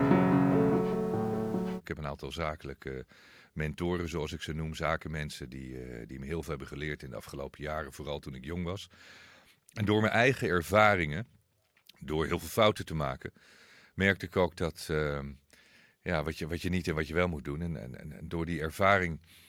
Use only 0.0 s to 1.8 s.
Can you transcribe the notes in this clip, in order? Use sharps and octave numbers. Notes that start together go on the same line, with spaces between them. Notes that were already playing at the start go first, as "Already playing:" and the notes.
Already playing: E1 C#3
F#3
C#3
A3
F#3
A3
A2
A3
F#3